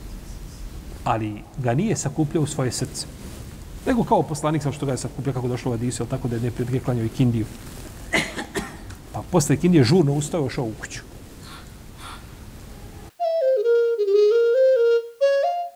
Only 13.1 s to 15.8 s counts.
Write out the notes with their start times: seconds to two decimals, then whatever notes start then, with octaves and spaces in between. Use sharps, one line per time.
13.20 F5
13.25 E5
13.41 C5
13.57 G#4
13.64 A#4
13.98 G#4
14.06 G4
14.14 G#4
14.31 A#4
14.54 C5
14.76 A#4
15.21 C#5
15.44 F5